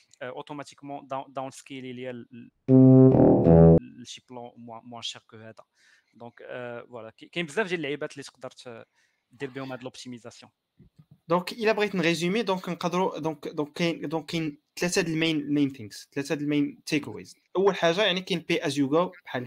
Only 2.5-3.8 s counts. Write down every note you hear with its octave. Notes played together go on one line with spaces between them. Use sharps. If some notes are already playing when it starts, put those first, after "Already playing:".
C3
D#1
E2